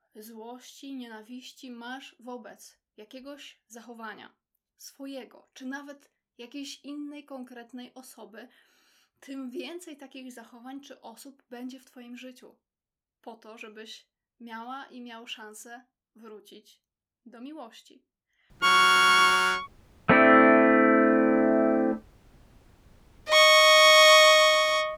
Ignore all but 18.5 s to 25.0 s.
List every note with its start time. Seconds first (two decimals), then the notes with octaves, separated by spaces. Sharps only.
18.63 F#3 C#6 F6
20.09 A3 C4 D4 E4
23.29 D#5 C#6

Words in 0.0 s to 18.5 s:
złości, nienawiści masz wobec jakiegoś zachowania swojego, czy nawet jakiejś innej konkretnej osoby, tym więcej takich zachowań czy osób będzie w Twoim życiu. Po to, żebyś miała i miał szansę wrócić do miłości.